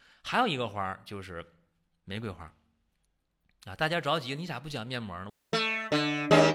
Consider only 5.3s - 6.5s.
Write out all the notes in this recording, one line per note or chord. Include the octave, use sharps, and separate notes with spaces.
A3
D3
D#2 G#3 D4